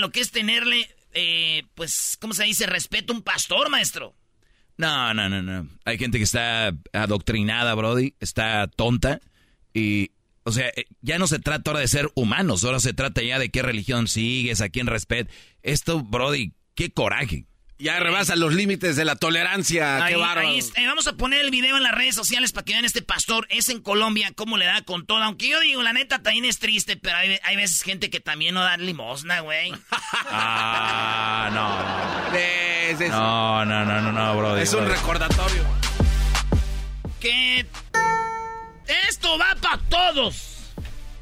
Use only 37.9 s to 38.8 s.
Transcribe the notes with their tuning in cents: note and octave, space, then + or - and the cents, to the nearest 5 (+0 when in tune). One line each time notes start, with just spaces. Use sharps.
A4 +35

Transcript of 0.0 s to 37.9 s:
lo que es tenerle, eh, pues, ¿cómo se dice? Respeto a un pastor, maestro. No, no, no, no. Hay gente que está adoctrinada, Brody, está tonta y, o sea, eh, ya no se trata ahora de ser humanos, ahora se trata ya de qué religión sigues, a quién respeto. Esto, Brody, qué coraje. Ya rebasa los límites de la tolerancia. Ahí- Qué bárbaro. ahí está. Eh, vamos a poner el video en las redes sociales para que vean este pastor. Es en Colombia, cómo le da con todo. Aunque yo digo, la neta también es triste, pero hay, hay veces gente que también no da limosna, güey. Ah, no. Es, es- No, no, no, no, no, Brody. es un Brody. recordatorio. que